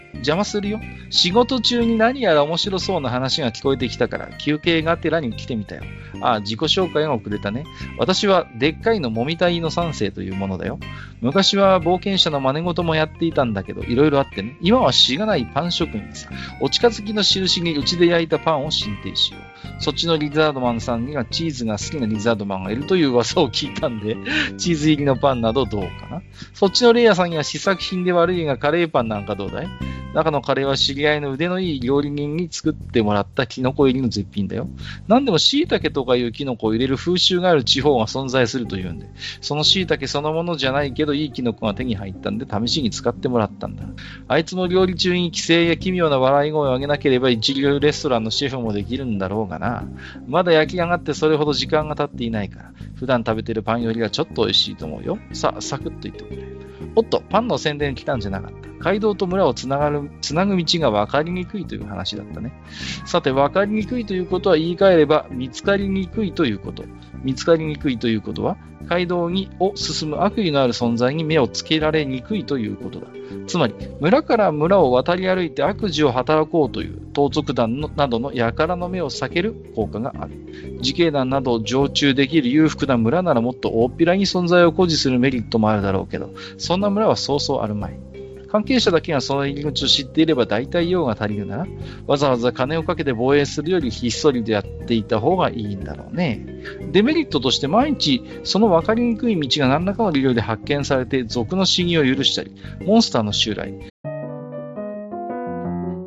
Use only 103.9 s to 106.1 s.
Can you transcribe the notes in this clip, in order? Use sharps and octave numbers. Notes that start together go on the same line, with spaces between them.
D3 D#5
B3
D5
D3
D5
B3
G#3 D#5
G#3
B3 F4
B3
F2
F2
F#3